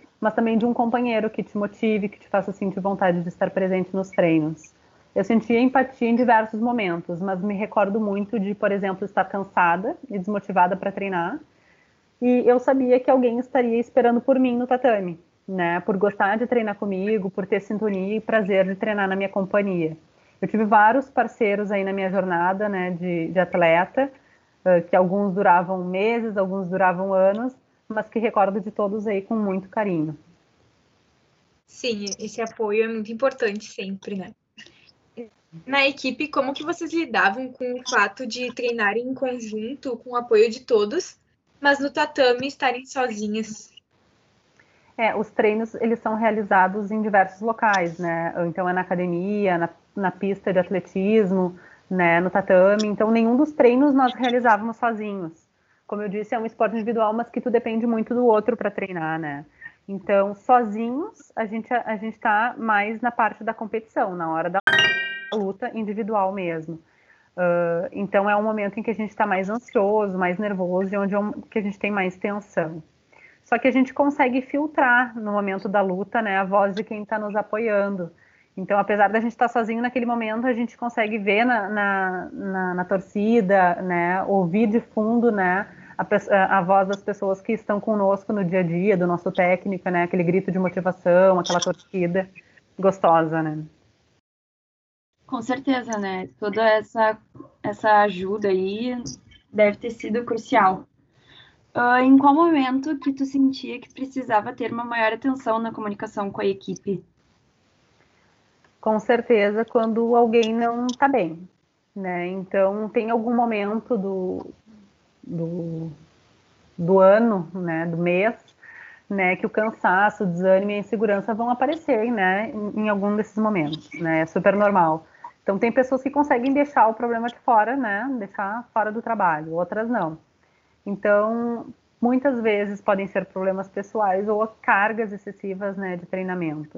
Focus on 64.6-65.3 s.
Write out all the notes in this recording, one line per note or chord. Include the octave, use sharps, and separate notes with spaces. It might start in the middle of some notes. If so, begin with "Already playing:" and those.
G6
A#6
F7
D7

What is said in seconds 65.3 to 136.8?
luta individual mesmo. Uh, então é um momento em que a gente está mais ansioso, mais nervoso e onde é um, que a gente tem mais tensão. Só que a gente consegue filtrar no momento da luta, né, a voz de quem está nos apoiando. Então, apesar da gente estar tá sozinho naquele momento, a gente consegue ver na, na, na, na torcida, né, ouvir de fundo, né, a, a, voz das pessoas que estão conosco no dia a dia, do nosso técnico, né, aquele grito de motivação, aquela torcida gostosa, né. Com certeza, né, toda essa, essa ajuda aí deve ter sido crucial. Uh, em qual momento que tu sentia que precisava ter uma maior atenção na comunicação com a equipe? Com certeza, quando alguém não está bem, né? Então, tem algum momento do, do, do ano, né, do mês, né, que o cansaço, o desânimo e a insegurança vão aparecer, né, em, em algum desses momentos, né, é super normal. Então tem pessoas que conseguem deixar o problema de fora, né, deixar fora do trabalho, outras não. Então, muitas vezes podem ser problemas pessoais ou cargas excessivas, né, de treinamento.